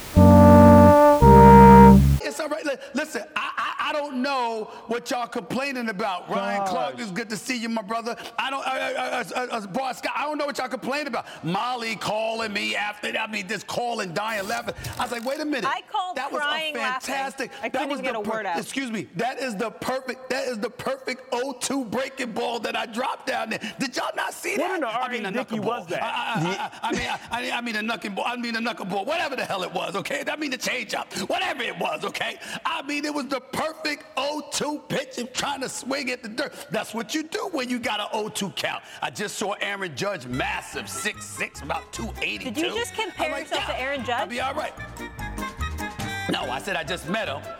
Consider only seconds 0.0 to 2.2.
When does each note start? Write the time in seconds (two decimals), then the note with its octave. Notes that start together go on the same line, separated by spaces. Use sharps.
0.17 F#2 A#3 D4
1.22 C#2 G3 A#4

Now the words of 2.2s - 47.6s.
It's all right. Listen, I, I, I don't know what y'all complaining about. Ryan Clark, it's good to see you, my brother. I don't, uh, uh, uh, uh, Boss Scott, I don't know what y'all complaining about. Molly calling me after, that. I mean, just calling, dying, laughing. I was like, wait a minute. I called that was crying, a laughing. fantastic. I that couldn't was even the get a word out. Excuse me. That is the perfect. That is the perfect 0-2 breaking ball that I dropped down there. Did y'all not see What that? in the I mean, a R.A. Dickey knuckleball. was that? I, I, I, I mean, I, I, I mean a knucking ball. I mean a knuckleball. Whatever the hell it was. Okay. I mean the change up. Whatever it was. Okay. I mean it was the perfect 0-2 pitch of trying to swing at the dirt. That's what you do when you got an 0-2 count. I just saw Aaron Judge, massive, 6'6", about 282. Did you just compare like, yourself to Aaron Judge? I'll be all right. No, I said I just met him,